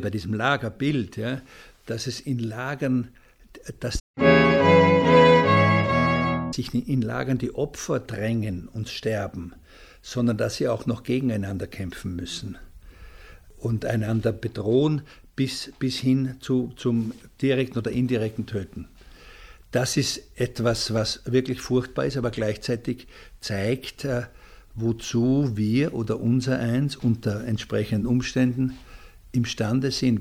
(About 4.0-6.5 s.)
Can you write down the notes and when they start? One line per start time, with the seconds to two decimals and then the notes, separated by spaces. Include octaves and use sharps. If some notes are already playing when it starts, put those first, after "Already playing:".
4.19 D#2 C#3 E3 C#5
4.61 F#2 E3 B4
5.03 E2 C#3 E3 B4
5.45 G#2 E3 C#5
5.86 E2 B2 C#5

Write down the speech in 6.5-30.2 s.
sich in Lagern die Opfer drängen und sterben, sondern dass sie auch noch gegeneinander kämpfen müssen und einander bedrohen bis, bis hin zu, zum direkten oder indirekten Töten. Das ist etwas, was wirklich furchtbar ist, aber gleichzeitig zeigt, äh, wozu wir oder unser Eins unter entsprechenden Umständen imstande sind,